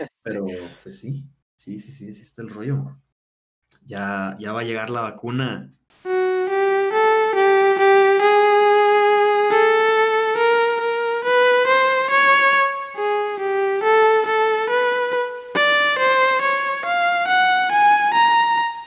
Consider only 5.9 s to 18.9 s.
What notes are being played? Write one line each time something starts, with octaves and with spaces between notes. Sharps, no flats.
F#4
G4
A4
G4
G4
G#4
A4
A#4
A#4
B4
C5
C#5
G#4
G4
A4
A4
B4
D5
C5
C#5
F5
F#5
G#5
A#5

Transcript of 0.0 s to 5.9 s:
Pero pues sí, sí, sí, sí, sí está el rollo. Ya, ya va a llegar la vacuna